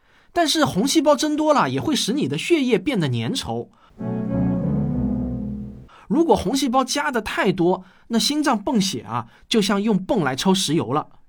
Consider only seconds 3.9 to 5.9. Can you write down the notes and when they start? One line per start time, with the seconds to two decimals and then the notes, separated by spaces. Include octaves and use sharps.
4.00 B2 F#3 A3 C#4
4.30 C#2 B2 F#3 A3 C#4
4.60 D2 D3 F3 G#3 B3
4.89 C2 B2 G#3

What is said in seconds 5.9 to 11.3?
如果红细胞加的太多，那心脏泵血啊，就像用泵来抽石油了。